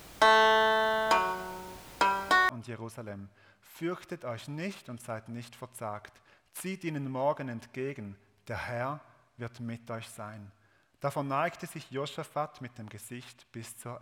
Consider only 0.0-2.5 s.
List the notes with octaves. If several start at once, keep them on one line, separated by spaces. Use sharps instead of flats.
A3
F#3
G3
F#4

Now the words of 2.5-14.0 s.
und Jerusalem. Fürchtet euch nicht und seid nicht verzagt. Zieht ihnen morgen entgegen, der Herr wird mit euch sein. Da verneigte sich Josaphat mit dem Gesicht bis zur